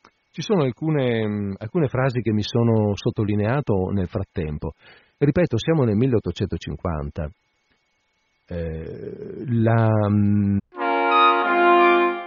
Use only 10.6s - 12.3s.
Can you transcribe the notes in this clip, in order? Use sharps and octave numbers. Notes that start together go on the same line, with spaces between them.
A#3 C#4 F4
D#6
G#3 C4 F4
D6